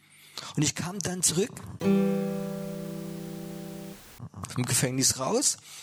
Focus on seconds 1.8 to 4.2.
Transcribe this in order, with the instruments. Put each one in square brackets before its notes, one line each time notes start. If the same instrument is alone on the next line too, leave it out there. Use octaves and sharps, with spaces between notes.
[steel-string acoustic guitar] E3 G3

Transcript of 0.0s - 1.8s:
Und ich kam dann zurück